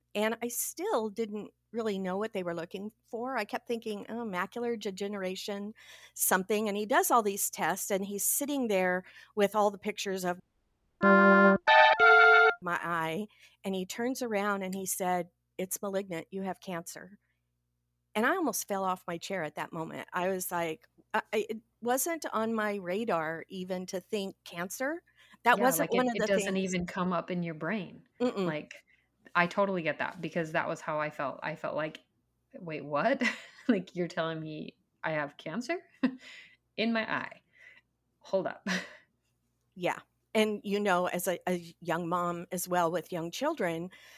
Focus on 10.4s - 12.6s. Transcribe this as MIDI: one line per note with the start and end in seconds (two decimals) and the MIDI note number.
11.03 11.56 55
11.03 11.50 65
11.68 11.93 75
11.68 11.93 78
11.68 11.93 79
11.68 11.91 81
12.00 12.49 69
12.00 12.48 77
12.00 12.49 78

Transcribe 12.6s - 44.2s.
my eye. And he turns around and he said, It's malignant. You have cancer. And I almost fell off my chair at that moment. I was like, I, wasn't on my radar even to think cancer. That yeah, wasn't like one it, of the It doesn't things. even come up in your brain. Mm-mm. Like, I totally get that because that was how I felt. I felt like, wait, what? like, you're telling me I have cancer in my eye. Hold up. Yeah. And, you know, as a, a young mom as well with young children,